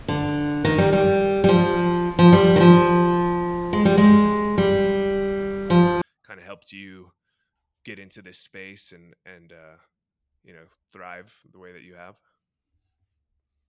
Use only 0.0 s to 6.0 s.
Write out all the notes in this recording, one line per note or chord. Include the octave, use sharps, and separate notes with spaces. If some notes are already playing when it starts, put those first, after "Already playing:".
D3
D#3
G3
G3
G3
F3
F3
G3
D#3
F3
G#3
G3
G#3
G3
F3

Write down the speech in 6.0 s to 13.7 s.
kind of helped you get into this space and and uh, you know thrive the way that you have?